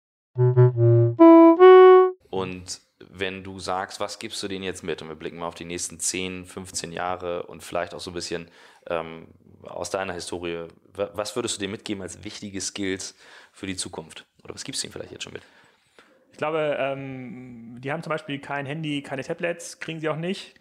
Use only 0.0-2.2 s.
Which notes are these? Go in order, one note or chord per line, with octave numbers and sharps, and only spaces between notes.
B2
B2
A#2
E4
F#4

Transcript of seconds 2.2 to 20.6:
Und wenn du sagst, was gibst du denen jetzt mit? Und wir blicken mal auf die nächsten 10, 15 Jahre und vielleicht auch so ein bisschen ähm, aus deiner Historie. Was würdest du denen mitgeben als wichtige Skills für die Zukunft? Oder was gibst du ihnen vielleicht jetzt schon mit? Glaube, ähm, die haben zum Beispiel kein Handy, keine Tablets, kriegen sie auch nicht.